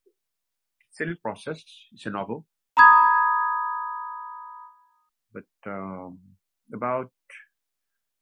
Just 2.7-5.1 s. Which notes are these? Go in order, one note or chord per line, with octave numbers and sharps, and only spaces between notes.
A#5 B5 D#6 G#6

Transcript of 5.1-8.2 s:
but um, about